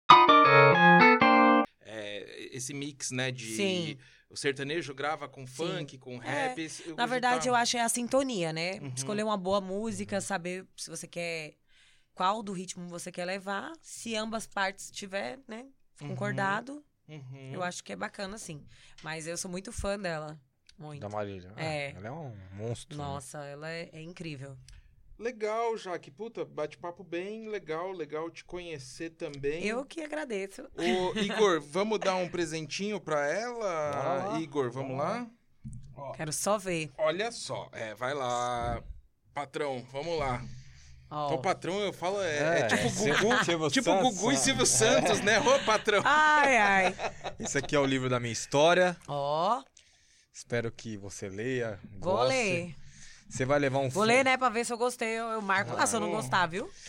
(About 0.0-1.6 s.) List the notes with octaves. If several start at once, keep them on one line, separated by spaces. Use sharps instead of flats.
D#4 F4 F#5 B5 D#6
D4 A#4 D#5 D6
C#3 A4 A#4 C#5 D#5
F3 G#5
B3 A4
A#3 D4 C5 G5